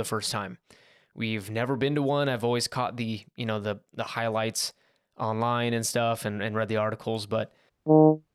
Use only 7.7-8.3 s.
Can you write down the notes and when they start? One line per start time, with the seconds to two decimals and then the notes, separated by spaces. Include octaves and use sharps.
7.88 D#3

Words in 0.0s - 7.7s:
first time. We've never been to one. I've always caught the you know the the highlights online and stuff and, and read the articles, but